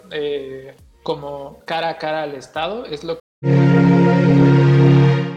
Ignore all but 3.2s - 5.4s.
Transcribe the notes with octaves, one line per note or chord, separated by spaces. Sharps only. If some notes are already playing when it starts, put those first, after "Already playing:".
C#3 F3 A#4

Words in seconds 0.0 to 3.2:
eh, como cara a cara al Estado, es lo